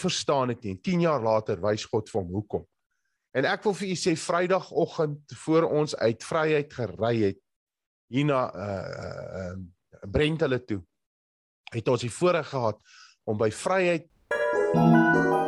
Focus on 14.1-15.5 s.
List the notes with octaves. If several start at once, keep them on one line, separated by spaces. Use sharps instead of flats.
A#4 D5 B5 F6 G#6
E4 G#4 B4
E3 A#3 E4 F5 G#5
F5 B5 F#6
C#4 F#4 A#4 D5 B5
D#5 G5